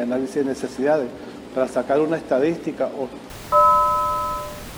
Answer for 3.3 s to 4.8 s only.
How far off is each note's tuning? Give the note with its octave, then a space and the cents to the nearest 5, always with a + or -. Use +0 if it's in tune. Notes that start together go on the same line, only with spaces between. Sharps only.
D5 +25 B5 +35 E6 -35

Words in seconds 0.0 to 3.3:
análisis de necesidades, para sacar una estadística o